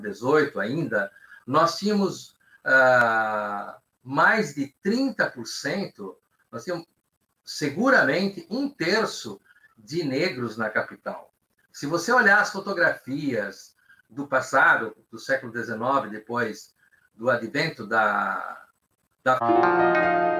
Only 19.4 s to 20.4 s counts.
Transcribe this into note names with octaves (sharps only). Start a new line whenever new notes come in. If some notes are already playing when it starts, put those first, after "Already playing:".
Already playing: A#2
F4
F#4
F3
D#5
D#4
F5